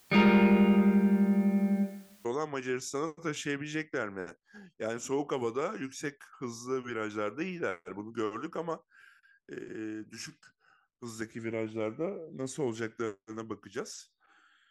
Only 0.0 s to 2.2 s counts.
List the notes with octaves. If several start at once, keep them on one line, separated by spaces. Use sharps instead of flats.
G3 G#3 F4 A#4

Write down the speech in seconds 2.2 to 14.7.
olan Macaristan'a taşıyabilecekler mi? Yani soğuk havada yüksek hızlı virajlarda iyiler. Bunu gördük ama e, düşük hızdaki virajlarda nasıl olacaklarına bakacağız.